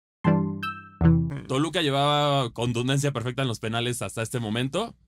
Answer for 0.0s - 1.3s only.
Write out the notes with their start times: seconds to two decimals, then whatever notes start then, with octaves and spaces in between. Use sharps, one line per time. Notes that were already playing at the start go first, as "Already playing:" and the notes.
0.24 G2 E3 G3 D4 A5 C6
0.63 E6 G6
1.01 E2 C3 E3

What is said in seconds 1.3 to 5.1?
Toluca llevaba contundencia perfecta en los penales hasta este momento.